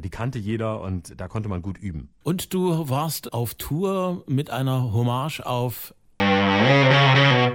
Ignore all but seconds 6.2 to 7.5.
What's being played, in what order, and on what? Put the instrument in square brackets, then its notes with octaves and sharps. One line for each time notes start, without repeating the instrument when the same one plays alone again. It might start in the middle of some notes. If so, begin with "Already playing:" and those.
Already playing: [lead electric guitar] G2
C#3
C3
C#3
C3
C#3
B2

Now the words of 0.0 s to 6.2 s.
Die kannte jeder und da konnte man gut üben. Und du warst auf Tour mit einer Hommage auf